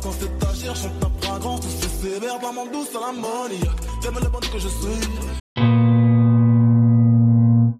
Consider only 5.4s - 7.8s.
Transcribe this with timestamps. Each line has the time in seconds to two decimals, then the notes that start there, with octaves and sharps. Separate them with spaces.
5.57 A#2 B3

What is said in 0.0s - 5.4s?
Quand c'est agir, chante ta fragrance, c'est sévère, maman douce à l'ammoniaque. T'aimes le bandit que je suis,